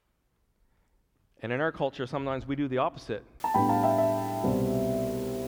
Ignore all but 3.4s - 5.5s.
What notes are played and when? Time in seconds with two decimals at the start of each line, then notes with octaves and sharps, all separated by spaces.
3.44 A5
3.54 A2 G3 B3 D4 G5 B5
3.69 F5 A5
3.83 E5 G5
3.98 E5
4.43 C2 B2 G3 C4